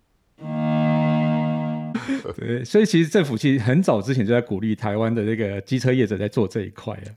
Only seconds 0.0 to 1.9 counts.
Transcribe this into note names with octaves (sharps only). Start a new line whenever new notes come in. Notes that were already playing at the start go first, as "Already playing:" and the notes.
D#3 A#3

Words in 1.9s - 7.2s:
对，所以其实政府其实很早之前就在鼓励台湾的那个机车业者在做这一块啊。